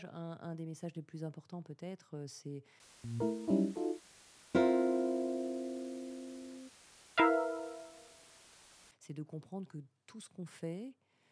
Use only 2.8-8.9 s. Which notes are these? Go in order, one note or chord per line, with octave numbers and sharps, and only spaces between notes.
A#2
A3 E4 A#4
F#3 G3 C#4 D#4 E4
D#4 F4 F#4 A4
C4 E4 F4 A#4 C5
E4 A#4 B4 E5 F5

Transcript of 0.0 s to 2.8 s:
Un, un, des messages les plus importants peut-être, c'est